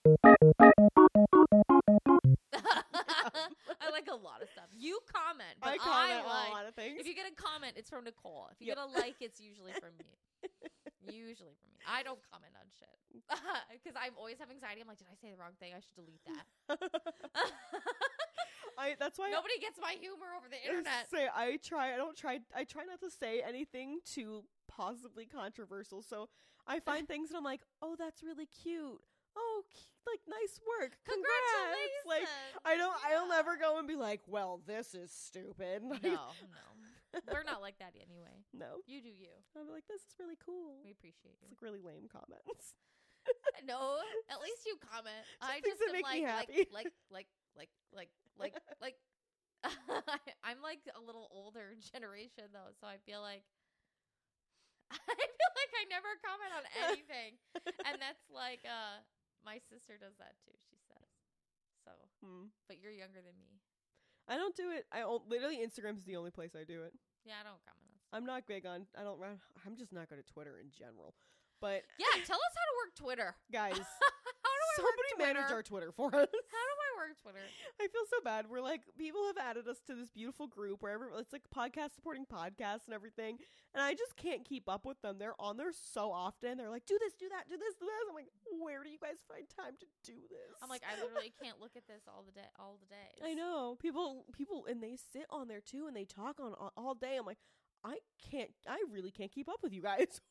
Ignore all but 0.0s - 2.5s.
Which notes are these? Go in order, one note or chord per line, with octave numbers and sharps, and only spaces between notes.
D#3
A#3 C#4 G#4 D#5
D#3
A#3 C#4 G#4 D#5
G#3
D#4 F#4
G#3
D#4 F#4
G#3
C#4 F4
G#3
C#4 F4
C3